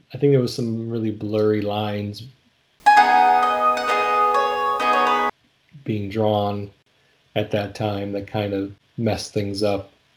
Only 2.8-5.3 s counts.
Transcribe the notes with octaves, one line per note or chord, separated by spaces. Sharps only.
G#5
B3 D#4 G#4 F#5
D#5
F#5
B3 D#4 G#4 D#5
C#5
B3 D#4 G#4 D#5
C#5
B4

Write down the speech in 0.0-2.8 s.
I think there was some really blurry lines